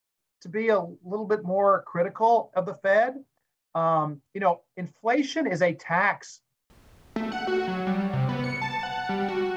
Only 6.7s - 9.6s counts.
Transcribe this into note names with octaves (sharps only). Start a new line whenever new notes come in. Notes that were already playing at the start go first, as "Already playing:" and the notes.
A3
F#5
F#4
F#3
G3
C3
B3
C#7
A5
F#5
G3
F#4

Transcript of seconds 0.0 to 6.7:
to be a little bit more critical of the Fed. Um, you know, inflation is a tax